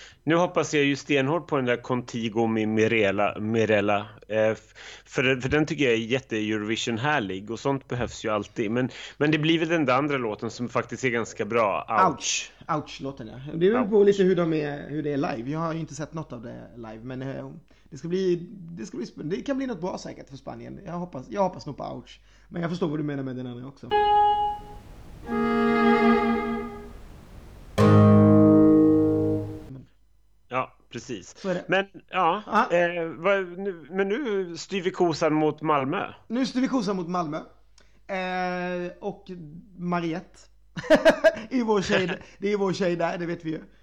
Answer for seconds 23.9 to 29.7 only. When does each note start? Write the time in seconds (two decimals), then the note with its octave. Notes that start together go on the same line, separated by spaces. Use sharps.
23.91 G#4
25.27 A#3 G#4
27.78 G#2 D#3